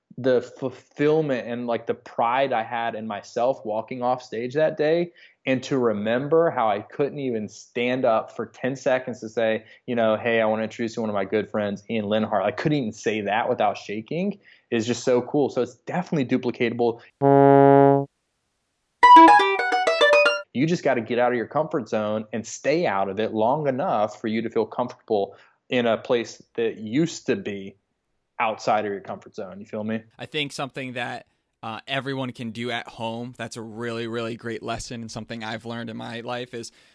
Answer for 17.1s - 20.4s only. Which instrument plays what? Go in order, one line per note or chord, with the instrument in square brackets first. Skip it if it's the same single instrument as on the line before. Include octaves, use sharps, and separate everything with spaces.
[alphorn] C#3
[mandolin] B5
E4
G#5
G4
F#5
F#5
E5
D5
D#6
F6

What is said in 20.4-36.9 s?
You just got to get out of your comfort zone and stay out of it long enough for you to feel comfortable in a place that used to be outside of your comfort zone. You feel me? I think something that uh, everyone can do at home. That's a really, really great lesson and something I've learned in my life is